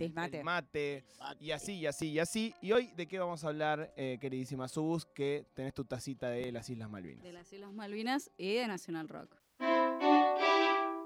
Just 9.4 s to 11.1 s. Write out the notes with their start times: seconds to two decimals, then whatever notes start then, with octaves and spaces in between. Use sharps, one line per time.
9.61 C4 E4
10.00 D4 F#4
10.40 E4 G4